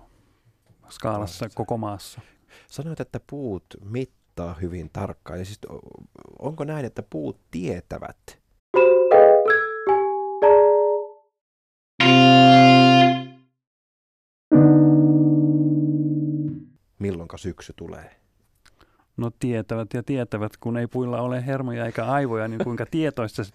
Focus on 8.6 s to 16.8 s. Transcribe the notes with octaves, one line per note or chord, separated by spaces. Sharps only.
F#4 G4 C5 B5 E7
G#4 A4 B4 D#5 F5 G5
A4 E6 G#6
G4 G#5
G#4 D5 A5 A#5
C3 F4
D3 B3 D4 D#4